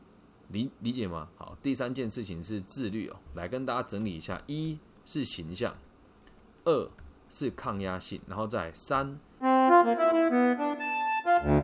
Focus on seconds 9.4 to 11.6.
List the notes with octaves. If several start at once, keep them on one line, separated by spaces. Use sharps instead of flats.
C4
F4
A#3
E4
E4
B3
D4
A5
F4
D2